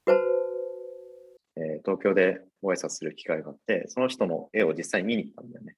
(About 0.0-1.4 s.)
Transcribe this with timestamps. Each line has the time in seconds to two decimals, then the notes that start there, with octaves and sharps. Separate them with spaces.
0.07 F#4 B4 C5 A5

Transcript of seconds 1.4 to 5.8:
えー、東京でご挨拶する機会があって、その人の絵を実際に見に行ったんだよね。